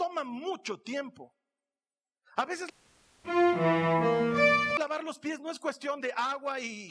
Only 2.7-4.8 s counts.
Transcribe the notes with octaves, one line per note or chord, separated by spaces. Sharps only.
F4
E3
A#3
D5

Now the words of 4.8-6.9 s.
lavar los pies no es cuestión de agua y